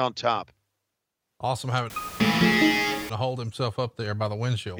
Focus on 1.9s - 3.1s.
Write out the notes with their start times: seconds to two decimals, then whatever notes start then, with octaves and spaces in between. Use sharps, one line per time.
1.96 D#6
2.21 A#2 E3 G#3 A3
2.41 F3 A3 C#4 G#4 E7
2.61 D#4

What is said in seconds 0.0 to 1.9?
on top. Awesome having